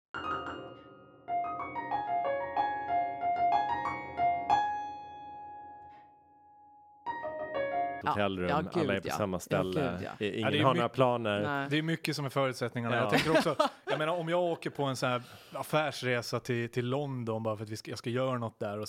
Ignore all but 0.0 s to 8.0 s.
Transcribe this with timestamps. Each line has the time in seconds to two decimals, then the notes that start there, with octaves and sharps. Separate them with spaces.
0.14 F6
0.24 D#6
0.31 F6
0.46 F6
1.28 F5
1.44 D#6
1.59 C#6
1.75 A#5
1.91 G#5
2.07 F5
2.25 C#5
2.40 A#5
2.57 G#5
2.88 F5
3.21 F5
3.36 F5
3.52 G#5
3.69 A#5
3.85 C#6
4.17 F5
4.50 G#5
7.06 A#5
7.23 D#5
7.39 D#5
7.54 C#5
7.72 F5